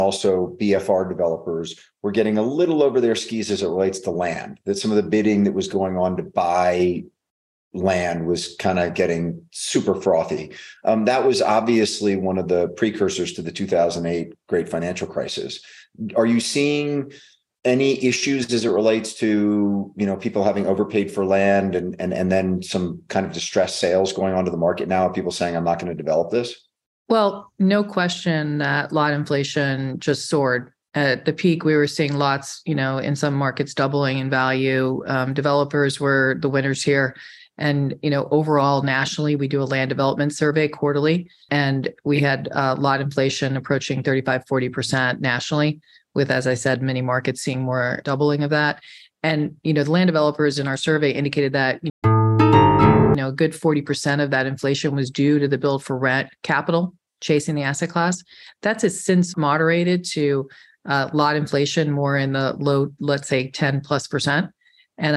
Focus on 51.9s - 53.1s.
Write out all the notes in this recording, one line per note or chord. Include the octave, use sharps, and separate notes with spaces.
A2
D#4 A4
G1 A#5
D#1 A3 D#4 E6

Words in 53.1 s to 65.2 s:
know a good forty percent of that inflation was due to the build for rent capital chasing the asset class. That's has since moderated to uh, lot inflation more in the low, let's say, ten plus percent. And